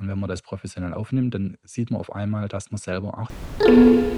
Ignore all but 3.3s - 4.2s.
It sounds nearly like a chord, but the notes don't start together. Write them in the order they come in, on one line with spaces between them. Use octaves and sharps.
G#4 A4 F4 B3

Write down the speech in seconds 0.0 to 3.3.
Und wenn man das professionell aufnimmt, dann sieht man auf einmal, dass man selber auch